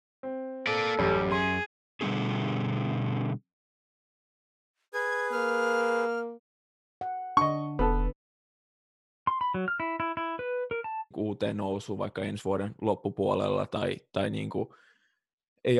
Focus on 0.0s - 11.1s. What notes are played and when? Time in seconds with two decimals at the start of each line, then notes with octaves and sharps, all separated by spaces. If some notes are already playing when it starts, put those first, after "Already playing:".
0.23 C4
0.67 A#3 A4 D5
0.99 A1 F#2 G3
1.32 G#4 C6
2.01 B2 D3 G3 C#4 G#4
4.94 G#4 B4 G#6
5.32 A#3 F6
7.01 F#5
7.37 D3 D4 D#5 C#6
7.79 E1 B3 A4 B4
9.27 C6
9.41 B5
9.54 F#3
9.68 F6
9.80 E4
10.00 E4
10.17 E4
10.39 B4
10.71 A#4
10.84 A5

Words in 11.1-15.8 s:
kuin uuteen nousuun vaikka ensi vuoden loppupuolella tai, tai niin kuin ei